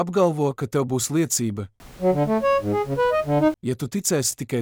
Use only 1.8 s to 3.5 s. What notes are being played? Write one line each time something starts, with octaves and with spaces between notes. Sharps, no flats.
F#3
D3
A3
C#5
G#2
G#4
C#3
B4
D#5
D3
D#4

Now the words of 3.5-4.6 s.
ja tu ticēsi tikai